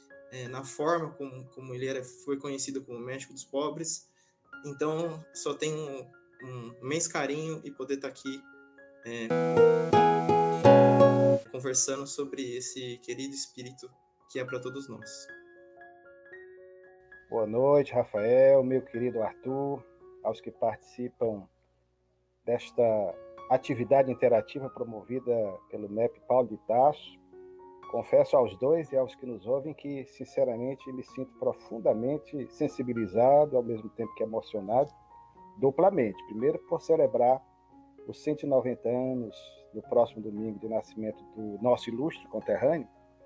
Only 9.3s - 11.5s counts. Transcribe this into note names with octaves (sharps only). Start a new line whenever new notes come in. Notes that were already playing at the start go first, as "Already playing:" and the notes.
Already playing: E3 B3
A#4
E3 B3 G#4
G#4
B2 G#3 C#4 B4
C#5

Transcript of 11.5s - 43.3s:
conversando sobre esse querido espírito que é para todos nós. Boa noite, Rafael, meu querido Arthur, aos que participam desta atividade interativa promovida pelo NEP Paulo de Tasso. Confesso aos dois e aos que nos ouvem que, sinceramente, me sinto profundamente sensibilizado, ao mesmo tempo que emocionado, duplamente. Primeiro, por celebrar os 190 anos do próximo domingo de nascimento do nosso ilustre conterrâneo,